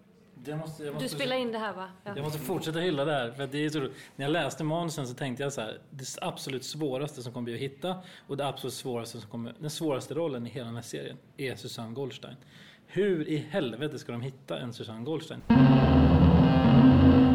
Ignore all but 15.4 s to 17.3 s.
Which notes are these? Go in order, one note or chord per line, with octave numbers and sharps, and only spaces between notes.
A#3
C#3 C4
D#2
F2
C3
C#3 A#3
A#3
C4
F2
C4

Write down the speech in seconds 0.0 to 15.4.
Det måste, jag måste, Du spelar in det här va? Ja. Jag måste fortsätta hylla det här. För det är så, när jag läste manusen så tänkte jag så här. Det absolut svåraste som kommer bli att hitta och det absolut svåraste som kommer, den svåraste rollen i hela den här serien är Susanne Goldstein. Hur i helvete ska de hitta en Susanne Goldstein?